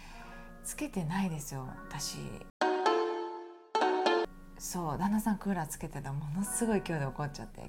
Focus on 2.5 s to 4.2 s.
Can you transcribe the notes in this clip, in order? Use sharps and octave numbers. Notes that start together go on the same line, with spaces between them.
D#4 F#4
F4 A4
A4
D#4 F#4
F4 A4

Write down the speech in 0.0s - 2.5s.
つけてないですよ私。